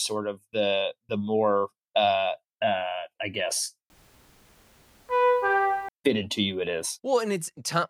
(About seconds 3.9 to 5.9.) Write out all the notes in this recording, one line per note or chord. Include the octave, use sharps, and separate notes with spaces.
B4
G4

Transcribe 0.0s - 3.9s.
Sort of the the more uh uh I guess